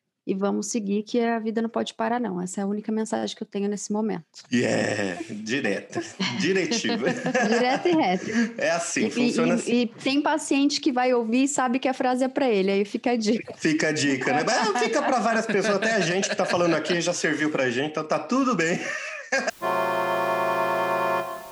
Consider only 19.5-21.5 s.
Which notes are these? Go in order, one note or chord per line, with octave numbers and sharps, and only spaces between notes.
C3 F#3 A3 F4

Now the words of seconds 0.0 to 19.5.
e vamos seguir que a vida não pode parar não. Essa é a única mensagem que eu tenho nesse momento. Yeah, direta, diretiva. Direta e reta. É assim, e, funciona e, assim. E tem paciente que vai ouvir e sabe que a frase é para ele, aí fica a dica. Fica a dica, né? Mas fica para várias pessoas, até a gente que está falando aqui já serviu para a gente, então tá tudo bem.